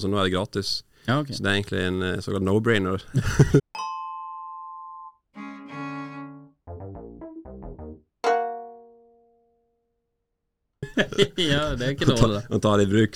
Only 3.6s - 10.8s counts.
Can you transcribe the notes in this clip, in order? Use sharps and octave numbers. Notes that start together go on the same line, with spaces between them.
A5 C6
G#3 C#4
D3 C#4
F2
G2
A#1
E4
C2
E1
D#2
A#3 F#4